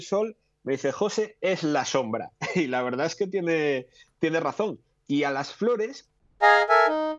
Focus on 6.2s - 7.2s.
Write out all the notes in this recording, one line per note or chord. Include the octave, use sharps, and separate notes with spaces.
G#4 D#5 F5 G#5 A#5
A4 A#4 E5 G#5
D#4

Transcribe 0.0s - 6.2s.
sol, me dice José, es la sombra. Y la verdad es que tiene, tiene razón. Y a las flores,